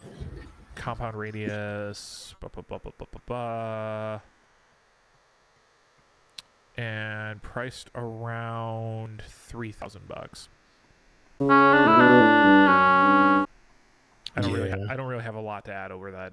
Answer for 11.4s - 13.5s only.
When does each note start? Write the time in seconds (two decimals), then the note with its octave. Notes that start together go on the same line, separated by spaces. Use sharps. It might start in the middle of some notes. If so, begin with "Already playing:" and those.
Already playing: C#3
11.49 C#4
11.73 D4
11.86 A2 E4
11.97 B2
12.00 D4
12.09 B2
12.21 A2
12.43 G2
12.67 F#2 C#4
13.03 G2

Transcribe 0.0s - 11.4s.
compound radius, and priced around three thousand bucks.